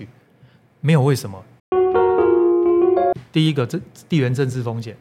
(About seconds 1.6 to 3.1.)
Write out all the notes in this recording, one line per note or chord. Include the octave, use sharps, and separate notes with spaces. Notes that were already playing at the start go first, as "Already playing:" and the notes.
F#4
F#4 A#4
F4 G#4
F4
F#4
C#5 F5